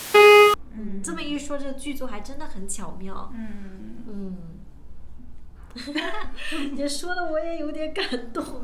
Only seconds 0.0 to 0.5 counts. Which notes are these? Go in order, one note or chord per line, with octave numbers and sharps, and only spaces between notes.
G#4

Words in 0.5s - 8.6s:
嗯，这么一说，这剧组还真的很巧妙。嗯嗯，你说的我也有点感动。